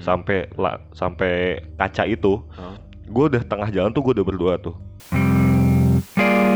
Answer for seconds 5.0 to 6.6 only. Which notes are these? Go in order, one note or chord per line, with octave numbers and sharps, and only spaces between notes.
F2 C3 G3
G3 A#3 F4 G#4 D5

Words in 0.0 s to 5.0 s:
sampai la, sampai kaca itu Hah? gue udah tengah jalan tuh gue udah berdoa tuh